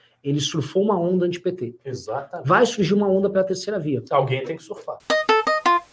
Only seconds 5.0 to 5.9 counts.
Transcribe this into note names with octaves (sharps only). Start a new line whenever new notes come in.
D#5
A4
D#5
F4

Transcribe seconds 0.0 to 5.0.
ele surfou uma onda anti-PT. Exatamente. Vai surgir uma onda para a terceira via. Alguém tem que surfar.